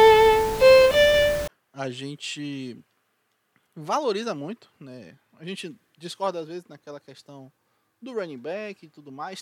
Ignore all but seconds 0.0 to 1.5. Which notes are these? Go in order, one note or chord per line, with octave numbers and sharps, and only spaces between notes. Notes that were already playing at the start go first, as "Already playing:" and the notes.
Already playing: A4
C5
D5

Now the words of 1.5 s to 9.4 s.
A gente valoriza muito, né? A gente discorda às vezes naquela questão do running back e tudo mais.